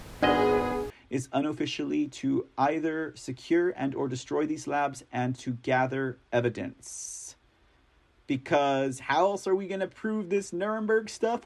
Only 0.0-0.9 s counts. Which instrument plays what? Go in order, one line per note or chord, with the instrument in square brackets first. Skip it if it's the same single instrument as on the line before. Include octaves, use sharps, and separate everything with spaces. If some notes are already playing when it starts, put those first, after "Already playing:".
[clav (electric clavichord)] G#1 G#3 D#5 [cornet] B3 [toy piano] D4 D5 F#5 [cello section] G#4